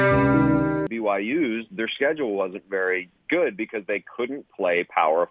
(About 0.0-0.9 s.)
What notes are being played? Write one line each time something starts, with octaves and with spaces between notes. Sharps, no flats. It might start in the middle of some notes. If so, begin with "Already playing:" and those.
Already playing: C3 G3
C#2
D#3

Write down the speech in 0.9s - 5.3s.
BYU's, their schedule wasn't very good because they couldn't play Power